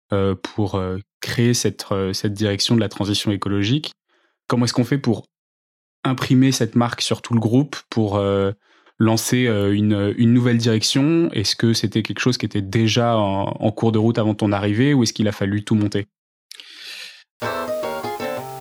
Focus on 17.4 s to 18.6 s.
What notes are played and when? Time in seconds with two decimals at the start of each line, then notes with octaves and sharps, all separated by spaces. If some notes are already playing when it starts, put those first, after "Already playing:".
17.42 E2 E3 A4 C5 E5
17.68 D#5
17.83 D#2 A#4 C#5 F5
18.03 F4 G#4
18.20 D3 C4 A4
18.37 C3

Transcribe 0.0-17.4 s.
pour créer cette, cette direction de la transition écologique. Comment est-ce qu'on fait pour imprimer cette marque sur tout le groupe, pour lancer une, une, nouvelle direction Est-ce que c'était quelque chose qui était déjà en, cours de route avant ton arrivée ou est-ce qu'il a fallu tout monter?